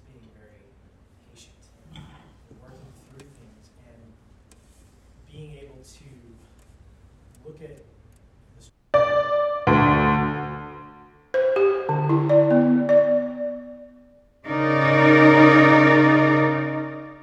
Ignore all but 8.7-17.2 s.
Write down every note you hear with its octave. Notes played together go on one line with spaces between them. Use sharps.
D5
D2
C5
G4
D3
E4
D5
B3
D5
C#3 D#4 A#4 D5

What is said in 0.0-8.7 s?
being very patient, working through things and being able to look at the